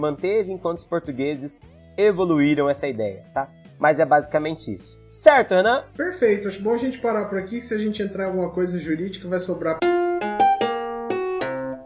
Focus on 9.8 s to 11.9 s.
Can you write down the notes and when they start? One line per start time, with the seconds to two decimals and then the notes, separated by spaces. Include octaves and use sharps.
9.82 F4
10.21 G#3
10.40 G5
10.61 A#3
11.10 F#4
11.41 C3